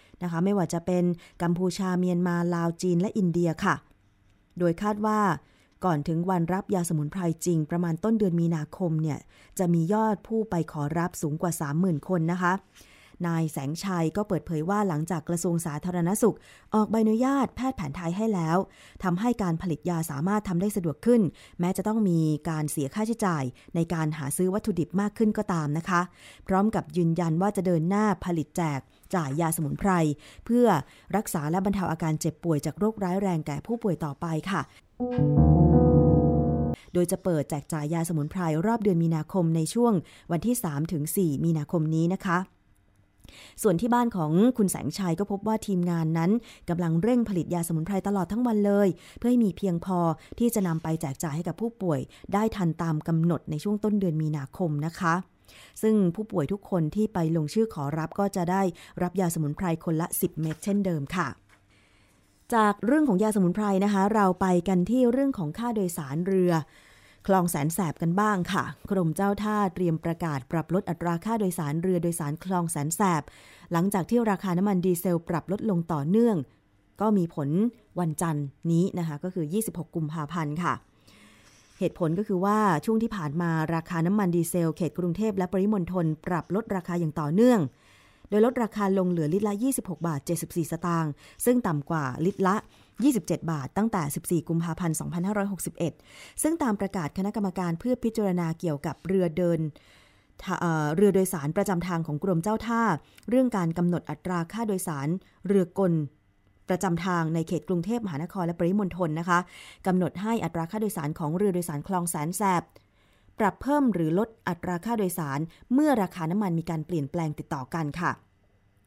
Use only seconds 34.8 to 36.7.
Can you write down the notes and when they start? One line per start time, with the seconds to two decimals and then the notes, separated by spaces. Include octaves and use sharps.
35.00 B3
35.18 D3
35.37 D#2
35.55 F3
35.73 B3
35.91 D3
36.10 D3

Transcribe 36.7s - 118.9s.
โดยจะเปิดแจกจ่ายยาสมุนไพรรอบเดือนมีนาคมในช่วงวันที่ 3-4 มีนาคมนี้นะคะ ส่วนที่บ้านของคุณแสงชัยก็พบว่าทีมงานนั้นกำลังเร่งผลิตยาสมุนไพรตลอดทั้งวันเลย เพื่อให้มีเพียงพอที่จะนำไปแจกจ่ายให้กับผู้ป่วยได้ทันตามกำหนดในช่วงต้นเดือนมีนาคมนะคะซึ่งผู้ป่วยทุกคนที่ไปลงชื่อขอรับก็จะได้ รับยาสมุนไพรคนละ 10 เม็ดเช่นเดิมค่ะ จากเรื่องของยาสมุนไพรนะคะ เราไปกันที่เรื่องของค่าโดยสารเรือลองแสนแสบกันบ้างค่ะ กรมเจ้าท่าเตรียมประกาศปรับลดอัตราค่าโดยสารเรือโดยสารคลองแสนแสบหลังจากที่ราคาน้ำมันดีเซลปรับลดลงต่อเนื่องก็มีผล วันจันทร์นี้นะคะ ก็คือ 26 กุมภาพันธ์ค่ะ เหตุผลก็คือว่าช่วงที่ผ่านมาราคาน้ำมันดีเซลเขตกรุงเทพและปริมณฑลปรับลดราคาอย่างต่อเนื่อง โดยลดราคาลงเหลือลิตรละ 26 บาท 74 สตางค์ ซึ่งต่ำกว่าลิตรละ 27 บาท ตั้งแต่ 14 กุมภาพันธ์ 2561 ซึ่งตามประกาศคณะกรรมการเพื่อพิจารณาเกี่ยวกับเรือเดิน เรือโดยสารประจำทางของกรมเจ้าท่าเรื่องการกำหนดอัตราค่าโดยสารเรือกลประจำทางในเขตกรุงเทพมหานครและปริมณฑลนะคะกำหนดให้อัตราค่าโดยสารของเรือโดยสารคลองแสนแสบปรับเพิ่มหรือลดอัตราค่าโดยสารเมื่อราคาน้ำมันมีการเปลี่ยนแปลงติดต่อกันค่ะ